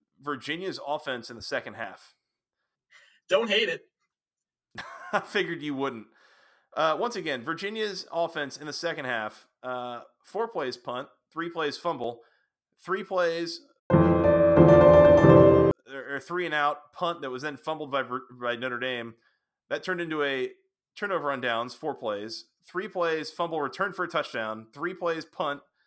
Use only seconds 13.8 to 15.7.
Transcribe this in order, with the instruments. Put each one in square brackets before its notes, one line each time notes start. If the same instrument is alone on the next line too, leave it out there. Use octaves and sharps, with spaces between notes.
[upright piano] F2 E3 C5
D5
E2 D3 F3 C5
D5
C5
D5
C5
D5
F2 C3 E3
C5